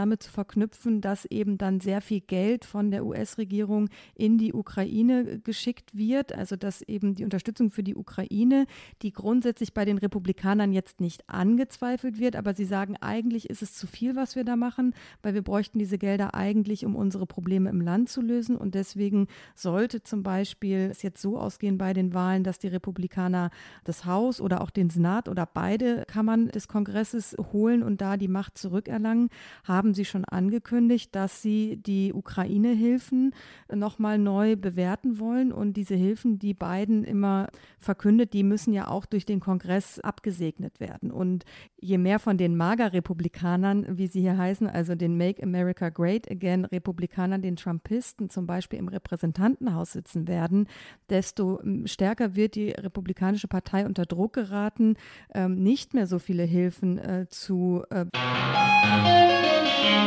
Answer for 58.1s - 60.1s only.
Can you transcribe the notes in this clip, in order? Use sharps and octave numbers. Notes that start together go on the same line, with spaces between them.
B2
C2
G#5
G#2
F4
C#5
D#4
C#4
G#3